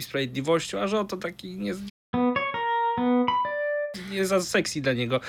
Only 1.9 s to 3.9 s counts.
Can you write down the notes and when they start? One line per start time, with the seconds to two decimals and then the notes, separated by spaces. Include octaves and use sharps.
2.14 B3
2.36 C#5
2.54 A#4
2.98 B3
3.28 B5
3.45 D5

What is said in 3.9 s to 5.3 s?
nie za sexy dla niego.